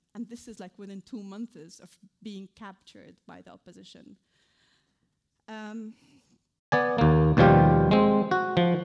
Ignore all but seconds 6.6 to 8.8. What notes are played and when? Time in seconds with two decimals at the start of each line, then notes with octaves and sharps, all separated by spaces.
6.72 B3 D5 G#5
6.98 D#2 A#3
7.37 D#2 B2 F3 G3 F4 G4
7.91 G#3 C4
8.31 F#4
8.57 F3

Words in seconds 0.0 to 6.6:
And this is like within two months of being captured by the opposition. Um,